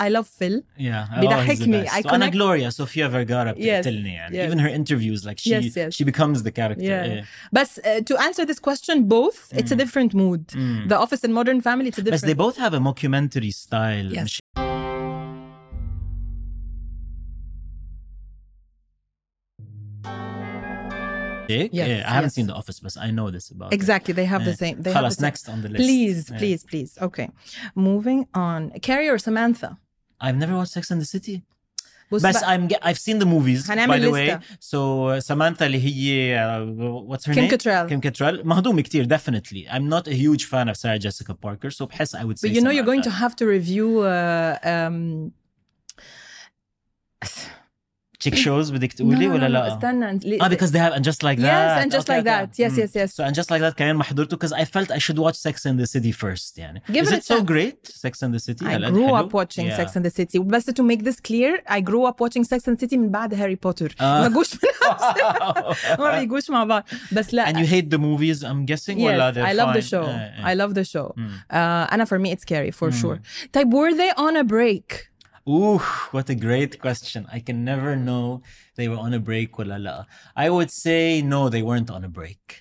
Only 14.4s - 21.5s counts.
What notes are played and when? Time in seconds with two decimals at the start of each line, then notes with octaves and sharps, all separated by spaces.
14.56 C3 D#3 C4 G4
15.72 F#1 D2
19.59 G#2
20.04 G3 A3 B3 F#4 A4 G5
20.40 G#4
20.61 E1 G#5
20.90 C5 D5 D6